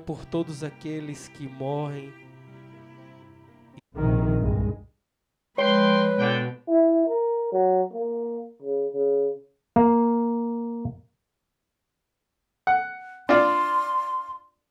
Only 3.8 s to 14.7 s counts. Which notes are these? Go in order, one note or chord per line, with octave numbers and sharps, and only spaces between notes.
A#1 C3 D#3
C2 G2 G#3
F3 G#3 B4 C#5 G5 C6
B2 D3 G5
E4
A#4
F#3
A#3
C#3
C#3
A#3
F#5
D4 F4 D5 C6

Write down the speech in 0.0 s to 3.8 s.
por todos aqueles que morrem e